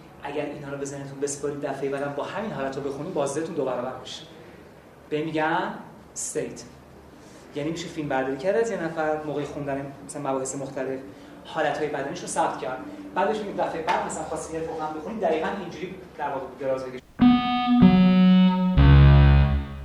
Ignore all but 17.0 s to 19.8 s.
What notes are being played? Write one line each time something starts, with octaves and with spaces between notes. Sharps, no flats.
B3
F#3
C#2